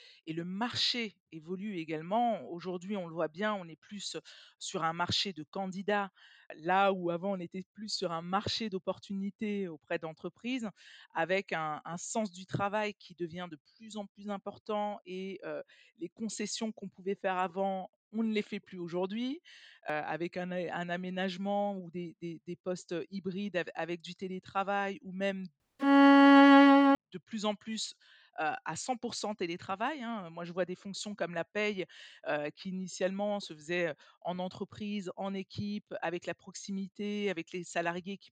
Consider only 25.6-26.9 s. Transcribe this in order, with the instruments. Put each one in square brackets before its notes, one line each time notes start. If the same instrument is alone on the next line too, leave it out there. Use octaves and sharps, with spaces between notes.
[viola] C#4